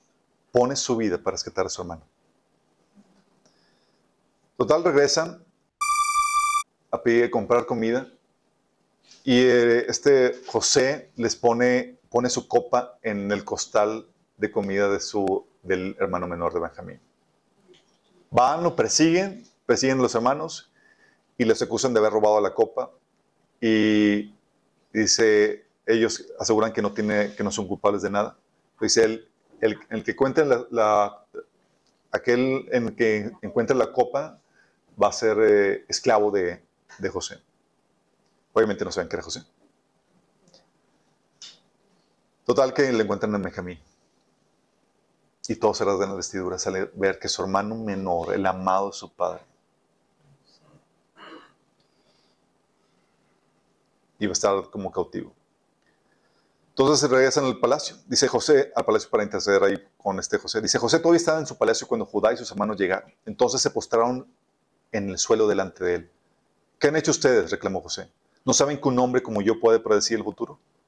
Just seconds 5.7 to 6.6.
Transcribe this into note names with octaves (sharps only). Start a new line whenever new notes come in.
D6